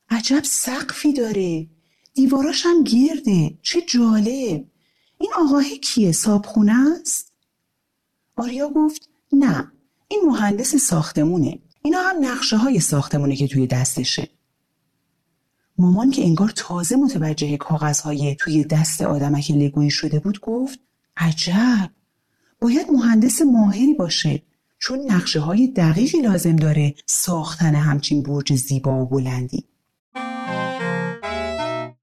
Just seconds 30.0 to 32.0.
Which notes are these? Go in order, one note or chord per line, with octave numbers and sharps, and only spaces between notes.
A#3 C4 D6
B2 F3 G#3 C5
C#3 F3 A#3
D#2 G#3 E5
B2 A#3 D#4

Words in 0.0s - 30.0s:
عجب سقفی داره. دیواراش هم گرده. چه جالب. این آقاه کیه؟ صابخونه است؟ آریا گفت نه این مهندس ساختمونه. اینا هم نقشه های ساختمونه که توی دستشه. مامان که انگار تازه متوجه کاغذهای توی دست آدمک لگویی شده بود گفت عجب! باید مهندس ماهری باشه چون نقشه های دقیقی لازم داره ساختن همچین برج زیبا و بلندی.